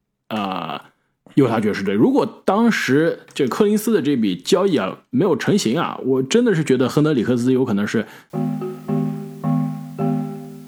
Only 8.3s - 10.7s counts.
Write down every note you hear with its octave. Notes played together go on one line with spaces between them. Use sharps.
D#3 G#3 B3 F#4
F#4
D#3 G#3 B3 G4
D#3 G#3 B3
D#3 G#3 B3 G4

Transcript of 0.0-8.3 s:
呃，犹他爵士队。如果当时这柯林斯的这笔交易啊没有成型啊，我真的是觉得亨德里克斯有可能是